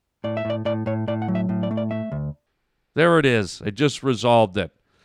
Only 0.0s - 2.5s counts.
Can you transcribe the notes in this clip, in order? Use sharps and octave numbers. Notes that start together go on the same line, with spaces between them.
A2 D5
E5
A2 D5
A2 D5
A2 C#5
A2 D5
F#5
F#3
E5
A2
D5
A3
D5
A3 E5
D2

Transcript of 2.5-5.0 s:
there it is. I just resolved it.